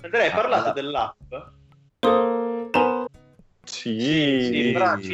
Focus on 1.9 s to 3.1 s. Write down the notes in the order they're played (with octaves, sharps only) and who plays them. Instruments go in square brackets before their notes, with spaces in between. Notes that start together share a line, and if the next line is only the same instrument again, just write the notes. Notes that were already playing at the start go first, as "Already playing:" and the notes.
[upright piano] A#3 A4 [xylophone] C5 C6 D#6
[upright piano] B3 C5 E7 [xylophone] A#4 G#5 A#5